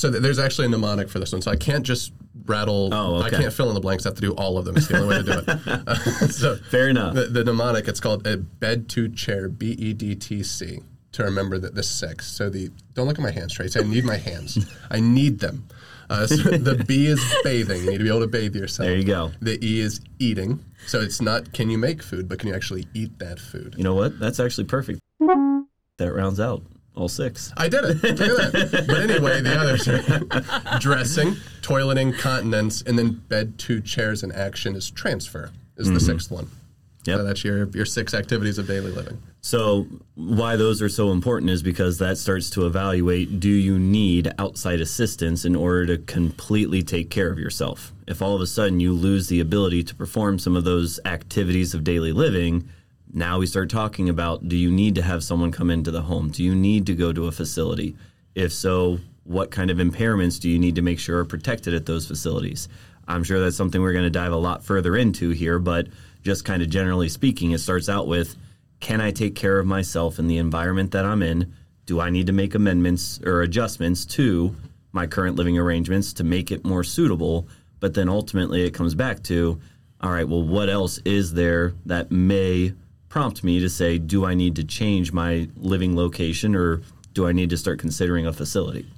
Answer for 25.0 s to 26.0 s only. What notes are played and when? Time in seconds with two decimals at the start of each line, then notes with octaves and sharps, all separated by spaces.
25.21 D#4
25.28 F#4
25.35 C#4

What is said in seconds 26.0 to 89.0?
That rounds out all six. I did it. Look at that. But anyway, the others are dressing, toileting, continence, and then bed, two chairs, and action is transfer. Is the sixth one. Yep. So that's your your six activities of daily living. So, why those are so important is because that starts to evaluate do you need outside assistance in order to completely take care of yourself? If all of a sudden you lose the ability to perform some of those activities of daily living, now we start talking about do you need to have someone come into the home? Do you need to go to a facility? If so, what kind of impairments do you need to make sure are protected at those facilities? I'm sure that's something we're going to dive a lot further into here, but just kind of generally speaking, it starts out with can I take care of myself in the environment that I'm in? Do I need to make amendments or adjustments to my current living arrangements to make it more suitable? But then ultimately it comes back to all right, well, what else is there that may prompt me to say, do I need to change my living location or do I need to start considering a facility?